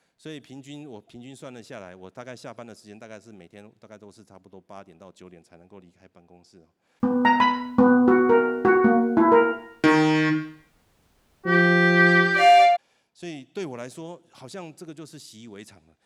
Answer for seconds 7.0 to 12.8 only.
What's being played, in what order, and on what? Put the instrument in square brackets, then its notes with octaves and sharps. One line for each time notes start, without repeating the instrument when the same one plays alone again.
[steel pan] B3
A#5
B5
B3
F#4
A#4
F#4
A#3
E4
A#4
[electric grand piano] D#3
[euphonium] F3 [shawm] G4
[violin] D5 F5